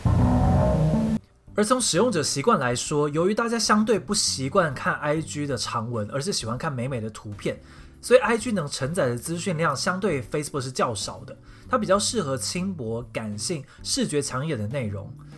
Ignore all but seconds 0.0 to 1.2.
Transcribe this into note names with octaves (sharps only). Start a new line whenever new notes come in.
A#1 F2
D#1 B1 A#2 B3
E1 B1
B1
D#3
A3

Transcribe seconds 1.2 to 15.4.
而从使用者习惯来说，由于大家相对不习惯看 IG 的长文，而是喜欢看美美的图片，所以 IG 能承载的资讯量相对 Facebook 是较少的。它比较适合轻薄、感性、视觉抢眼的内容。